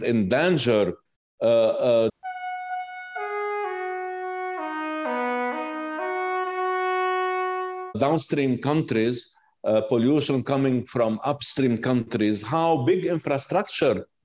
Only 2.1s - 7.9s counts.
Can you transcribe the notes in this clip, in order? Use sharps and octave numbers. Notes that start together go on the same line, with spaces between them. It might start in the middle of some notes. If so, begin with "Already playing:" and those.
F#5
F#5
G#4
F#4
D#4
B3
D#4
F#4
F#4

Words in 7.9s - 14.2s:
downstream countries, uh, pollution coming from upstream countries, how big infrastructure